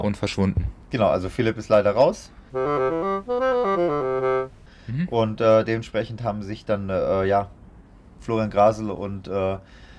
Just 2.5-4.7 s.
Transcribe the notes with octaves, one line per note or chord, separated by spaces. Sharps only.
C3
D3
C3
E3
G3
B3
C4
B3
G3
F3
D3
C3
C3